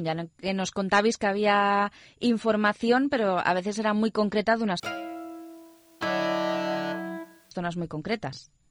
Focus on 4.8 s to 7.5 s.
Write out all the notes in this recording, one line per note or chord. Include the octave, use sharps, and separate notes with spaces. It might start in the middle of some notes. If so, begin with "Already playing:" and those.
E4 D#5 F5
F#3 E4 A4 D5 D#5